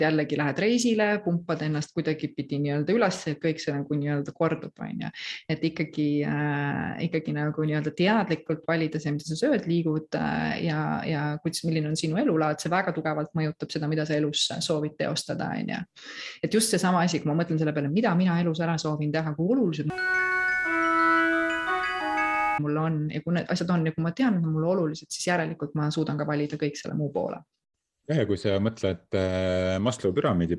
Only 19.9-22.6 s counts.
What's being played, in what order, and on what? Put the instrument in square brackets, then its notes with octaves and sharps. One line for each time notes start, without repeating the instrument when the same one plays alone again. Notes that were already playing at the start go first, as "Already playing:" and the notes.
Already playing: [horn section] F#4
[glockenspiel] F#6
A6 C#7
F#6
A6 C#7
[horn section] E4 [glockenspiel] F#6
[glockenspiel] B6 F#7
F#6
B6 F#7
D#6
G#6 B6 D#7 F#7
[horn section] F#4 [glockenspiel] D#6
[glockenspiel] G#6 B6 D#7 F#7
[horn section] D#4 [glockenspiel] G#5
[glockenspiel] D#6 G#6 C#7 E7
G#5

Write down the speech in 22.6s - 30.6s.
mul on ja kui need asjad on ja kui ma tean, et on mulle olulised, siis järelikult ma suudan ka valida kõik selle muu poole jah, ja kui sa mõtled äh, Maslow püramiidi